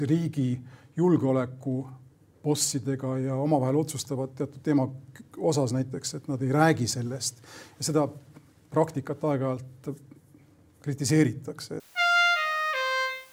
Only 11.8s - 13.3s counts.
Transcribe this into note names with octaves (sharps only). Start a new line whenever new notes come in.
F5
D#5
C5